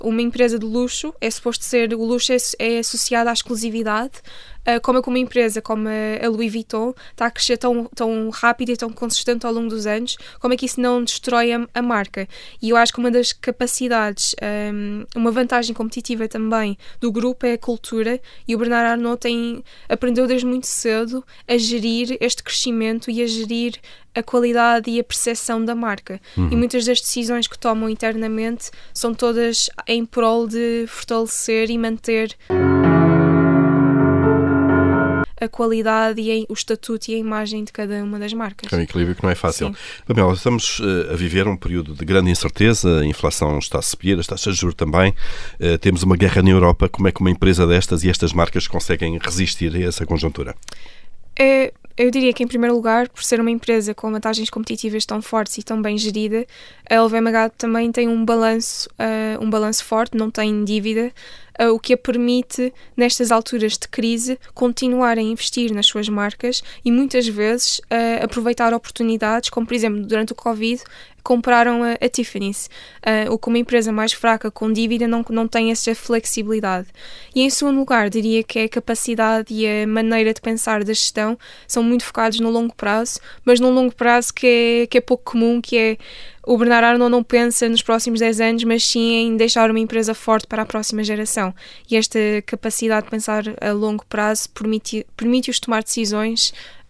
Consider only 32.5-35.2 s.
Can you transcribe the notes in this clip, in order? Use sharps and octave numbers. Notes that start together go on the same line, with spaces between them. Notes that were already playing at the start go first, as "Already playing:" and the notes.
Already playing: F#2 F#4
C#3
E3
C#3
C#3
C#3
C#3
F#2
F#2 A4
C#3
F#2
F#2